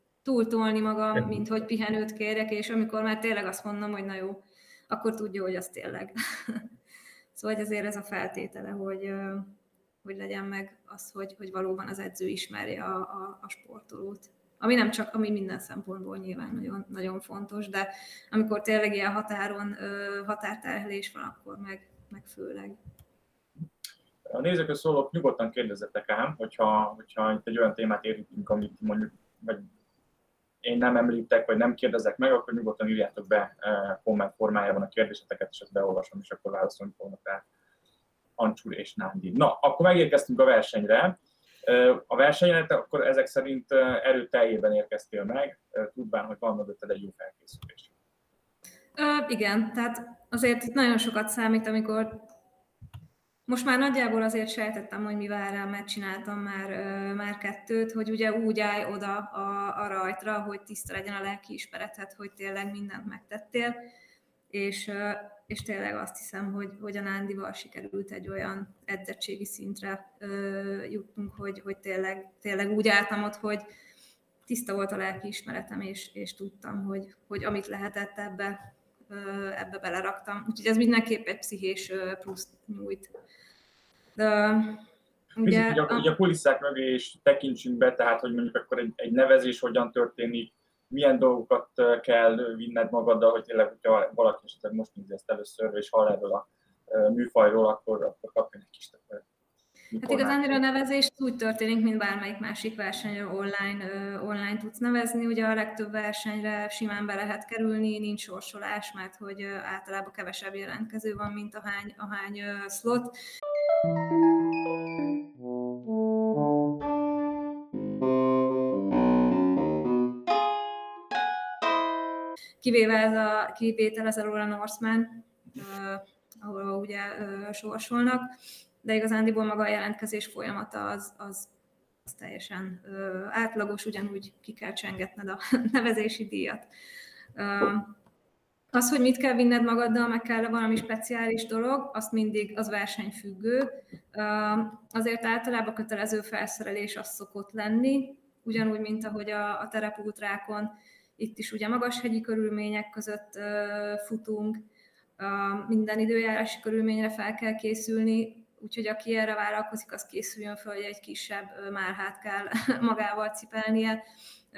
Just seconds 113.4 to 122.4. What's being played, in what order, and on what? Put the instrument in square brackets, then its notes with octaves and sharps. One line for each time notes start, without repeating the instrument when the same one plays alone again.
[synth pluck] D5
C7
E5
E3
A#5
E4
G#5
E3
D#7
B4
D7
D4
[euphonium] B2
A3
D3
[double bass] D4
[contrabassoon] G#1
C3
C3
G2
B1
F#2
D#2
B2
[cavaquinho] F4 G#4
F#5 G#5
E4 C5 D#5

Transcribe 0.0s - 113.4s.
túltolni magam, mint hogy pihenőt kérjek, és amikor már tényleg azt mondom, hogy na jó, akkor tudja, hogy az tényleg. szóval ezért ez a feltétele, hogy, hogy legyen meg az, hogy, hogy valóban az edző ismerje a, a, a sportolót ami nem csak, ami minden szempontból nyilván nagyon, nagyon fontos, de amikor tényleg ilyen határon, határterhelés van, akkor meg, meg főleg. A nézőkről szólók nyugodtan kérdezzetek ám, hogyha, hogyha itt egy olyan témát érintünk, amit mondjuk vagy én nem említek, vagy nem kérdezek meg, akkor nyugodtan írjátok be komment formájában a kérdéseteket, és ezt beolvasom, és akkor válaszolni fognak rá Ancsúr és Nándi. Na, akkor megérkeztünk a versenyre. A versenyen akkor ezek szerint erőteljében érkeztél meg, tudván, hogy van mögötted egy jó felkészülés. Ö, igen, tehát azért itt nagyon sokat számít, amikor most már nagyjából azért sejtettem, hogy mi vár rám, mert csináltam már, már kettőt, hogy ugye úgy állj oda a, a rajtra, hogy tiszta legyen a lelki ismeretet, hogy tényleg mindent megtettél, és és tényleg azt hiszem, hogy, hogy a Nándival sikerült egy olyan edzettségi szintre ö, jutnunk, hogy, hogy tényleg, tényleg úgy álltam ott, hogy tiszta volt a lelki ismeretem, és, és tudtam, hogy, hogy amit lehetett ebbe, ö, ebbe beleraktam. Úgyhogy ez mindenképp egy pszichés plusz nyújt. De, ugye, ugye, a, ugye a kulisszák mögé is tekintsünk be, tehát hogy mondjuk akkor egy, egy nevezés hogyan történik, milyen dolgokat kell vinned magaddal, hogy tényleg, hogyha valaki esetleg most nézi ezt először, és hall erről a műfajról, akkor, akkor kapjon egy kis Hát igazán a nevezés úgy történik, mint bármelyik másik versenyre online, online tudsz nevezni. Ugye a legtöbb versenyre simán be lehet kerülni, nincs sorsolás, mert hogy általában kevesebb jelentkező van, mint a hány, a hány slot.